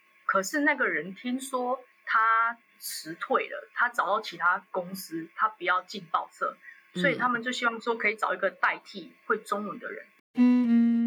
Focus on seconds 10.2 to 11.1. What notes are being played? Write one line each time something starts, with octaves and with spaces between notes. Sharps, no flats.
B3
A#3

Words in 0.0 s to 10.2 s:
可是那个人听说他辞退了，他找到其他公司，他不要进报社，所以他们就希望说可以找一个代替会中文的人。